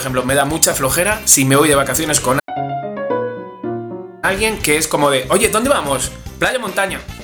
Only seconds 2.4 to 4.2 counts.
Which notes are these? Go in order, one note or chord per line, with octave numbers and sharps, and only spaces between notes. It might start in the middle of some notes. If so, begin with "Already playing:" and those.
F#5
C#3 F5
F5
G#3 D#5
C#5
A#2 B4
F#3
A#2 F4
F#3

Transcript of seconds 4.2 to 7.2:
alguien que es como de, oye, ¿dónde vamos? ¿Playa o montaña?